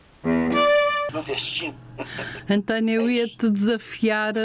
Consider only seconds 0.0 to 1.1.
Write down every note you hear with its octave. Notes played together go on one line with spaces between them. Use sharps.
E2
D5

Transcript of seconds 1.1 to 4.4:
meu destino. Antônio, eu ia te desafiar,